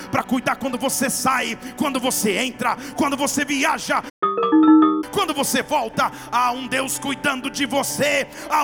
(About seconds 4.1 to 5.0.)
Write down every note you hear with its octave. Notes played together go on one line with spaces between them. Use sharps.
G4 D#6
A#4
D6
D#4
D#4 E6
G4 D#6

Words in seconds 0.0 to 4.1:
para cuidar quando você sai, quando você entra, quando você viaja,